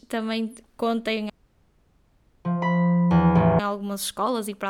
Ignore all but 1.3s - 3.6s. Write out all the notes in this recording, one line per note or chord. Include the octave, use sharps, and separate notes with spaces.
F3
B5
E2
A1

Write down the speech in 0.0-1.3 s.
também conta em